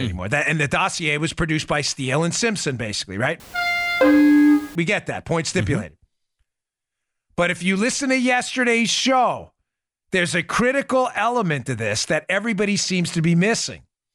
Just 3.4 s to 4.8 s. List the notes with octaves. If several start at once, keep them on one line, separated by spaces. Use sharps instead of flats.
F5
D4 G#4 C5